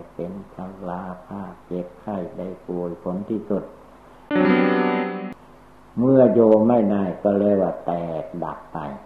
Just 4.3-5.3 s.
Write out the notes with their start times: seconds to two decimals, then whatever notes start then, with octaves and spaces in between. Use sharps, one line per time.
4.31 D4
4.35 F#3
4.40 C4
4.45 G3
4.50 B3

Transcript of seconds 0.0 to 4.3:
เป็นชราภาพเจ็บไข้ได้ป่วยผลที่สุด